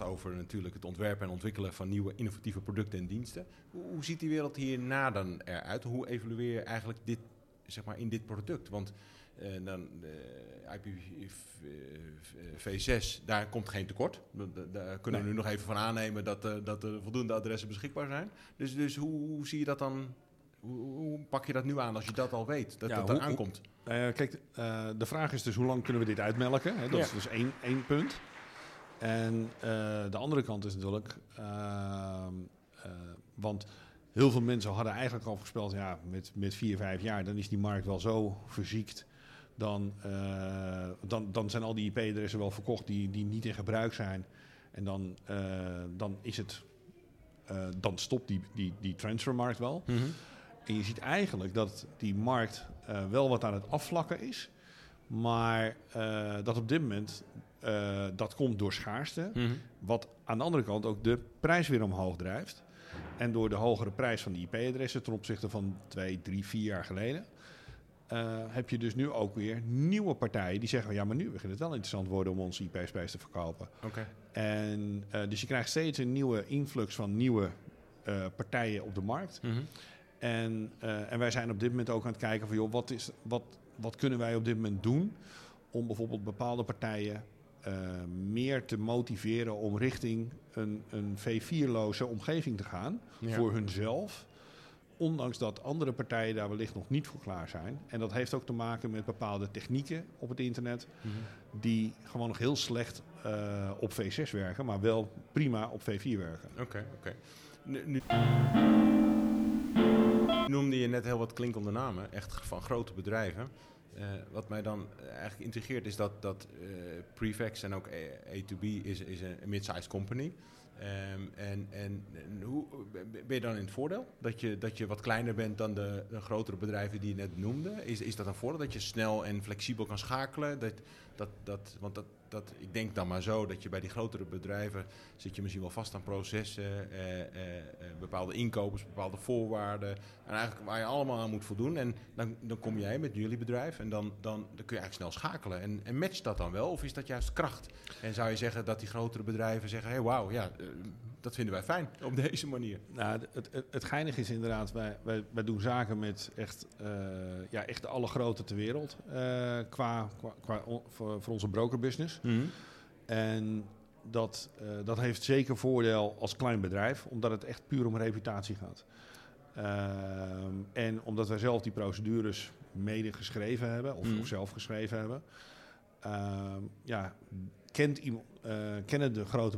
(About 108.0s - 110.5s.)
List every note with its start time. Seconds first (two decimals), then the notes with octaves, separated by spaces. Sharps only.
108.10 C#2 A#2 F4 F5
108.54 A3 A#3 C4 D4 D#4
109.76 A3 A#3 C4 D4 F4 A4
110.29 E5 C6